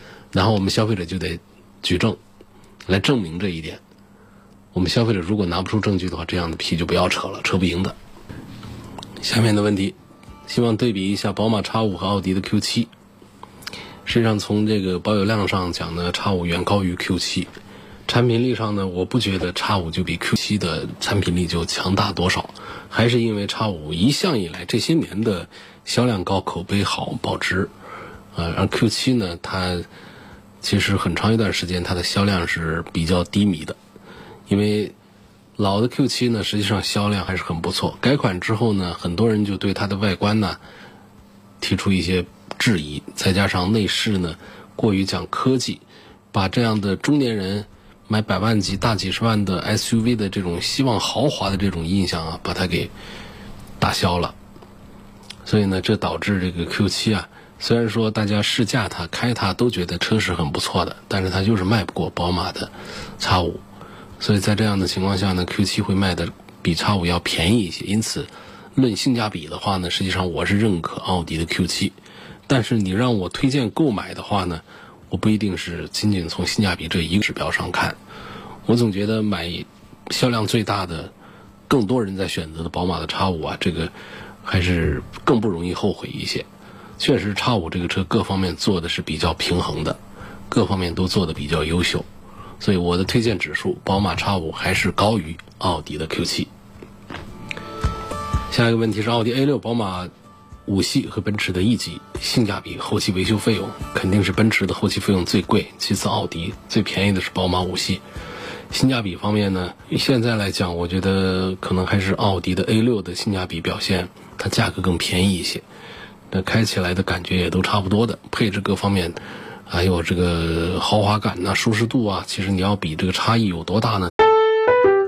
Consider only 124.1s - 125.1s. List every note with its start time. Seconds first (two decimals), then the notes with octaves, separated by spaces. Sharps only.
124.19 A4
124.68 B4
124.84 G4